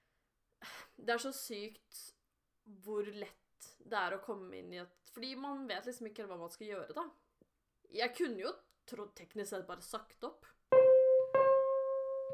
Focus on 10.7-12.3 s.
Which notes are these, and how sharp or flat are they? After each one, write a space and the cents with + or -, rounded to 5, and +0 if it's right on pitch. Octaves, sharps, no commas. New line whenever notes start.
C5 -5
C5 +40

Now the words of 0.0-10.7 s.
Det er så sykt hvor lett det er å komme inn i et Fordi man vet liksom ikke hva man skal gjøre, da. Jeg kunne jo trodd teknisk sett bare sagt opp,